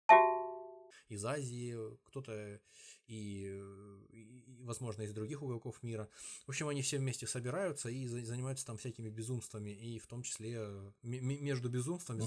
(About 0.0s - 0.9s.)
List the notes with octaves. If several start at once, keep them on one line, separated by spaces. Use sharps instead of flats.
F#4 G4 E5 A5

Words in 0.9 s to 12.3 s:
из Азии, кто-то и, и, возможно, из других уголков мира. В общем, они все вместе собираются и занимаются там всякими безумствами, и в том числе м- между безумствами угу.